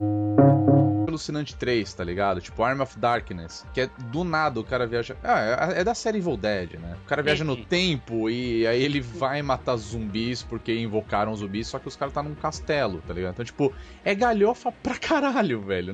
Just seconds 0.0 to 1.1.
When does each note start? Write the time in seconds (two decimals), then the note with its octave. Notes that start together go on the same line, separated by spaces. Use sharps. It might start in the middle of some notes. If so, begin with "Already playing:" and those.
Already playing: G#2
0.38 C#3
0.68 C#3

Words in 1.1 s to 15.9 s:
Alucinante 3, tá ligado? Tipo, Arm of Darkness. Que é do nada o cara viaja. Ah, é é da série Evil Dead, né? O cara viaja no tempo e aí ele vai matar zumbis porque invocaram zumbis, só que os caras tá num castelo, tá ligado? Então, tipo, é galhofa pra caralho, velho.